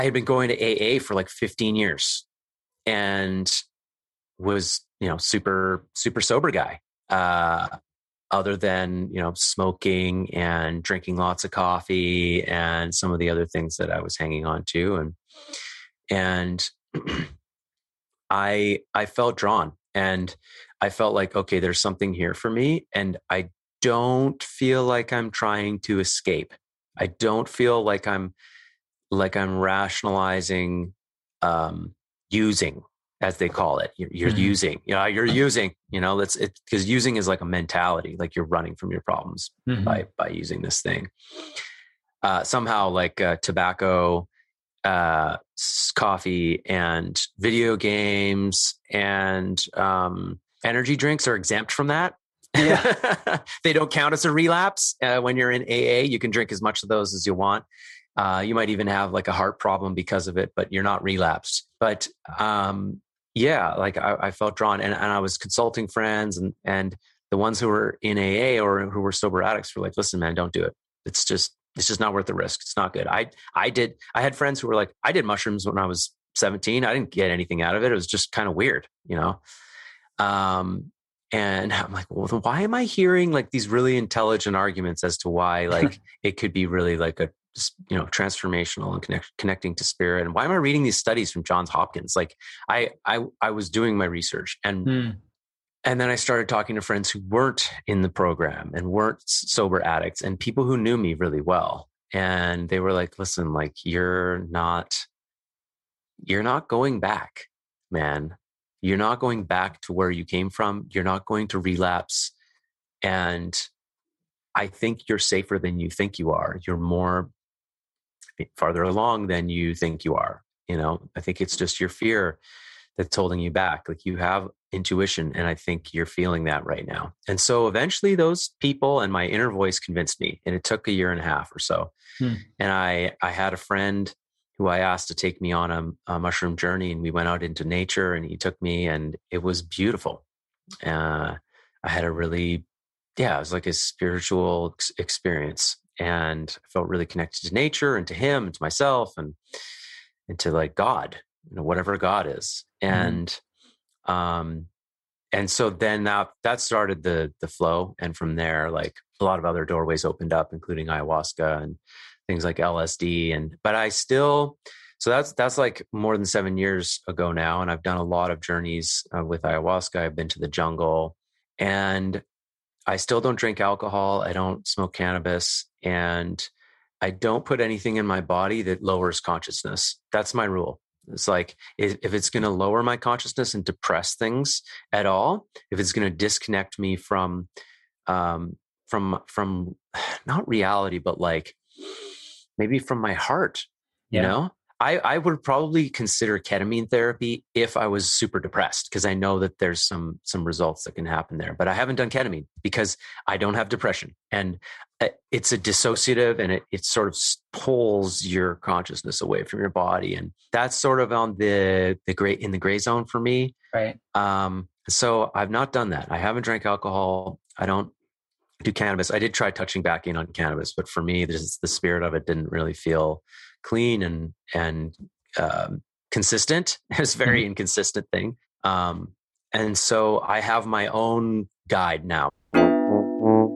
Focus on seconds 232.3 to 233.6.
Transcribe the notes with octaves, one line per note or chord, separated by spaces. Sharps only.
F2 B3 D4 F4 B4 E5
G#2
A2